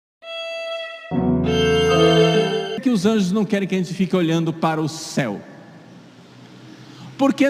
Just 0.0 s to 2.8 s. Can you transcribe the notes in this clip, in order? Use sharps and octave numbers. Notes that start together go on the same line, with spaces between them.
E5
E2 C#3 F#3
A4 F5 G6
E3 C5 D#6
G3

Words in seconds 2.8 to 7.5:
que os anjos não querem que a gente fique olhando para o céu? Porque